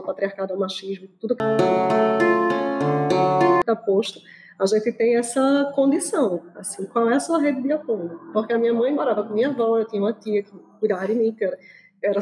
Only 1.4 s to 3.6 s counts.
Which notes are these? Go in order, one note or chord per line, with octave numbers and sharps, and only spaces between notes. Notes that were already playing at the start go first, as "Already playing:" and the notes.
Already playing: C#3 A3
F#3
A3
F4
C#4
D3
F#3
F4